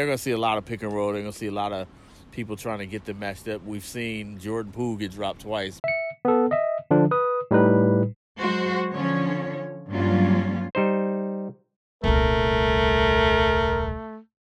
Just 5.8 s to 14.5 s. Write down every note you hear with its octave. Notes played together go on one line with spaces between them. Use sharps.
E5 C#7
B3 A4
D#5 E5
D3 F3 D4
B4 D#6
A2 G3 D#4 B4
F#3 G#3 F#4 C5
D3 F3 C#4 C#5
G2 F#3 G3 A#3 C#4 F4
G3 D#4 C5
D#1 C2 A3 A#4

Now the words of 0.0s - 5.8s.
they're going to see a lot of pick and roll. They're going to see a lot of people trying to get them matched up. We've seen Jordan Poole get dropped twice